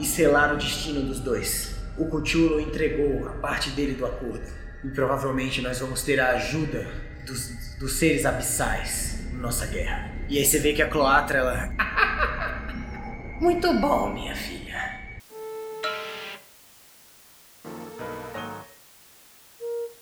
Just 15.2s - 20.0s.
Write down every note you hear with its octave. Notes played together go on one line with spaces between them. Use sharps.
A4
G3 G#3 D#5 E6 F6
F#2 D#3 F3 A#3 A4
B1 G2 D#4 A#4 B4
G#2 D#3 F#3 C#5 A#6 D#7 G7
A#4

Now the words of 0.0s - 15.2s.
e selar o destino dos dois. O Cthulhu entregou a parte dele do acordo. E provavelmente nós vamos ter a ajuda dos, dos seres abissais na nossa guerra. E aí você vê que a Cloatra, ela. Muito bom, minha filha.